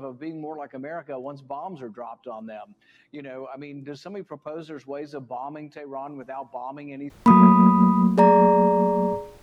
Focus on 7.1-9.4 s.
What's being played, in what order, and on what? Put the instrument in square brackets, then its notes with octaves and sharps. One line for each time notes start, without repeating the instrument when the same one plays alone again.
[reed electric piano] F#3 A3 A#3 [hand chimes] B5 D#6
[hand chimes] G#4 D5 A#5